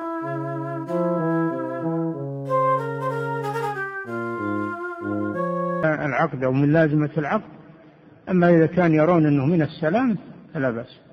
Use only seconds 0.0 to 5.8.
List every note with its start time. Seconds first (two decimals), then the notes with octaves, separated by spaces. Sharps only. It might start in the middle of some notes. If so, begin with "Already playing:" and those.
Already playing: E4
0.23 C#3
0.87 F3 E4
1.19 E3
1.51 C3
1.82 E3
2.14 C#3
2.47 C5
2.78 A#4
3.00 C5
3.09 A#4
3.42 G#4
3.53 A#4
3.62 G#4
3.74 G4
4.06 A#2 F4
4.38 G#2
5.01 G#2
5.33 F3 C#5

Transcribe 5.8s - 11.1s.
العقد أو من لازمة العقد أما إذا كان يرون أنه من السلام فلا بأس.